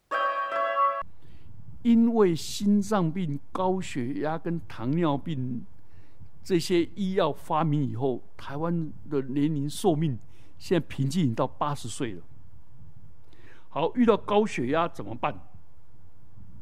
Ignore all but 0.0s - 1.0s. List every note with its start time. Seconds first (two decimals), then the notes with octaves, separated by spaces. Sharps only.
0.11 C#5 D#5 E5 G5
0.51 C#5 E5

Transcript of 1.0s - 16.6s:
因为心脏病、高血压跟糖尿病这些医药发明以后，台湾的年龄寿命现在平均已经到八十岁了。好，遇到高血压怎么办？